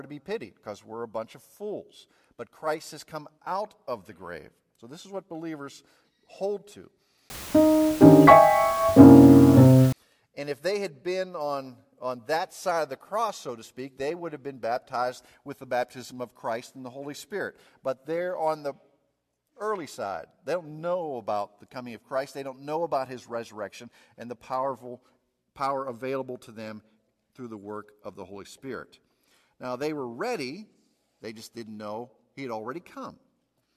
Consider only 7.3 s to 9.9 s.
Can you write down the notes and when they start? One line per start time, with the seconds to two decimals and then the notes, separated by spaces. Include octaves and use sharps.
7.54 D#4
8.01 D3 D#3 C#4 D#4 G4
8.27 D#5 E5 G5 G#5 C#6 B6
8.96 F#2 C3 A#3 C#4 D4 E4
9.57 C3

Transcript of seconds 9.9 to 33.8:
And if they had been on, on that side of the cross, so to speak, they would have been baptized with the baptism of Christ and the Holy Spirit. But they're on the early side. They don't know about the coming of Christ. They don't know about his resurrection and the powerful power available to them through the work of the Holy Spirit. Now, they were ready, they just didn't know he had already come.